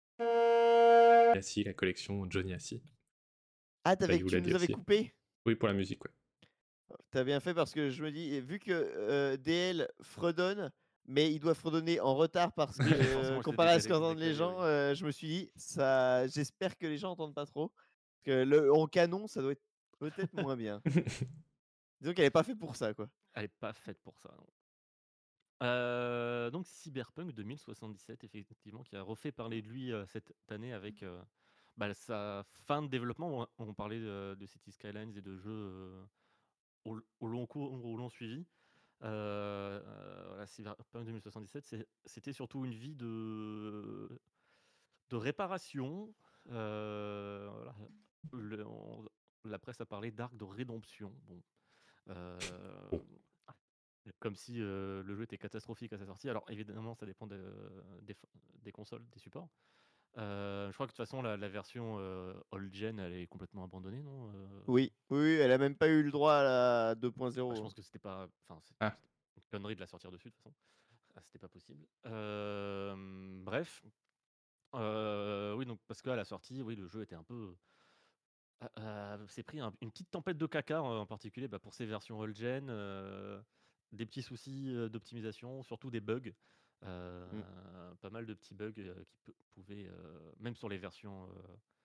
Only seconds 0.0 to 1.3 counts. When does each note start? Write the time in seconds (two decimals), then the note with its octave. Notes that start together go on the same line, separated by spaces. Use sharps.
0.20 A#3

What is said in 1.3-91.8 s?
Assis, la collection Johnny Assis. Ah, t'avais, vous tu nous avais coupé? Oui, pour la musique, ouais. T'as bien fait parce que je me dis, vu que euh, DL fredonne, mais il doit fredonner en retard parce que, euh, comparé à ce qu'entendent les gens, euh, je me suis dit, ça, j'espère que les gens entendent pas trop. Parce que le, en canon, ça doit être peut-être moins bien. Disons qu'elle est pas faite pour ça, quoi. Elle est pas faite pour ça. non. Euh, donc Cyberpunk 2077, effectivement, qui a refait parler de lui euh, cette année avec euh, bah, sa fin de développement. On, on parlait de, de City Skylines et de jeux au, au long cours, au long suivi. Euh, euh, voilà, Cyberpunk 2077, c'est- c'était surtout une vie de, de réparation. voilà. Le- on- la presse a parlé d'arc de rédemption. Bon. Comme si euh, le jeu était catastrophique à sa sortie. Alors évidemment, ça dépend de- des, consoles, des supports. Euh, je crois que de toute façon, la, la version euh, old gen, elle est complètement abandonnée, non Euh, Oui, oui, oui, elle a même pas eu le droit à la 2.0. bah, Je pense que c'était pas. Enfin, c'est Ah. c'était une connerie de la sortir dessus, de toute façon. Ah, c'était pas possible. Euh, bref. Euh, oui, donc parce qu'à la sortie, oui, le jeu était un peu. euh, s'est pris un- une petite tempête de caca en, particulier bah, pour ces versions old gen, euh, des petits soucis d'optimisation, surtout des bugs. Euh, Pas mal de petits bugs qui pou- pouvaient, même sur les versions